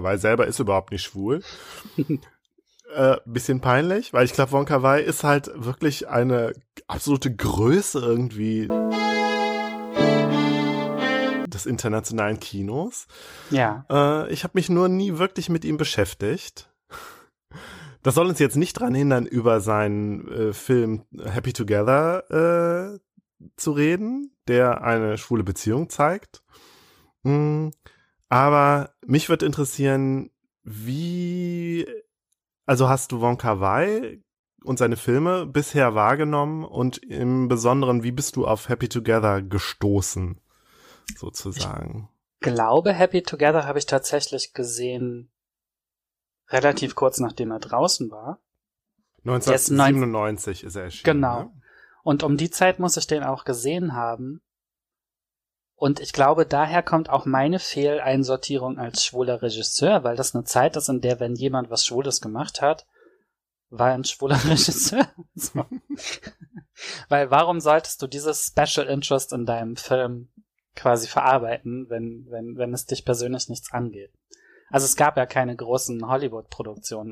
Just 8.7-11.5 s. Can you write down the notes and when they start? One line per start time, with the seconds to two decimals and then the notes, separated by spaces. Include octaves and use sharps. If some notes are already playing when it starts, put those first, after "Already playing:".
Already playing: A3 E4 B4 E5
8.93 G#4
9.96 D3 A3 C4 E4 G#4 D5
10.31 D4
11.00 C4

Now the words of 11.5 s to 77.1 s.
des internationalen Kinos. Ja. Äh, ich habe mich nur nie wirklich mit ihm beschäftigt. Das soll uns jetzt nicht dran hindern, über seinen äh, Film Happy Together äh, zu reden, der eine schwule Beziehung zeigt. Mm, aber mich wird interessieren, wie, also hast du Wonka Wai und seine Filme bisher wahrgenommen und im Besonderen, wie bist du auf Happy Together gestoßen, sozusagen? Ich glaube, Happy Together habe ich tatsächlich gesehen, relativ kurz nachdem er draußen war. 1997 ist er erschienen. Genau. Ne? Und um die Zeit muss ich den auch gesehen haben. Und ich glaube, daher kommt auch meine Fehleinsortierung als schwuler Regisseur, weil das eine Zeit ist, in der, wenn jemand was Schwules gemacht hat, war ein schwuler Regisseur. So. weil warum solltest du dieses Special Interest in deinem Film quasi verarbeiten, wenn, wenn, wenn es dich persönlich nichts angeht? Also es gab ja keine großen Hollywood-Produktionen